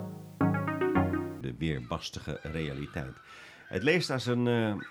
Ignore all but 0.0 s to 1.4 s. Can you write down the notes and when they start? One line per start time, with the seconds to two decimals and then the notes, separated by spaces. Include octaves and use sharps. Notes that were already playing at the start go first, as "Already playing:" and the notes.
Already playing: G#2 D#3 F#3
0.41 G#2 D#3 F#3 C#4
0.54 C#4
0.68 D#4
0.81 D#4 F#4
0.95 F#2 D#3 F#3 C#4 F4
1.13 D#4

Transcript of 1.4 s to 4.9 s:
de weerbastige realiteit. Het leest als een, eh,